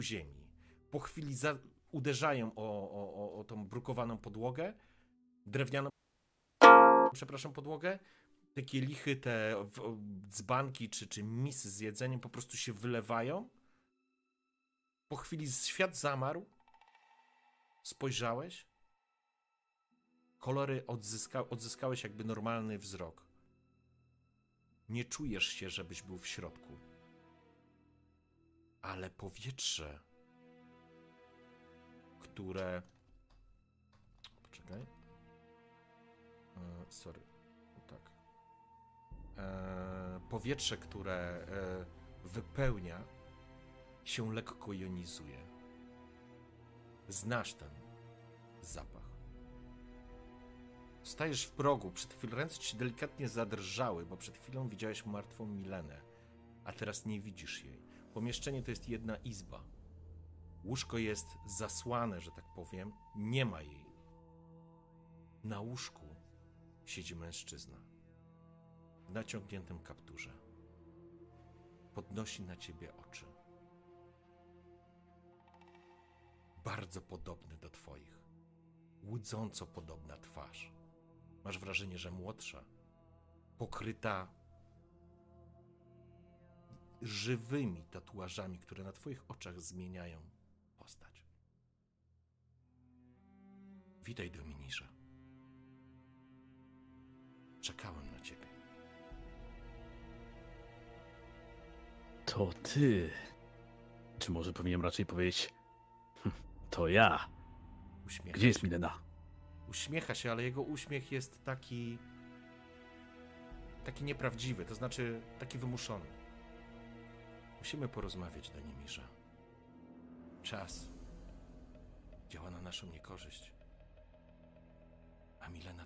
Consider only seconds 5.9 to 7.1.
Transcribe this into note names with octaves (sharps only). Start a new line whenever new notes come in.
C#3 F3 A#3